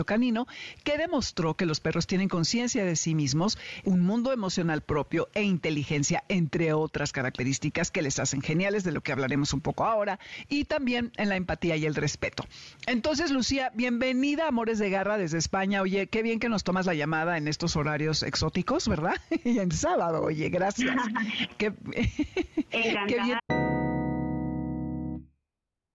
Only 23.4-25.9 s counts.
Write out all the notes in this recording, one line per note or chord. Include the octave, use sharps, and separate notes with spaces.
D2 C#3 F3 B3 D#4 B6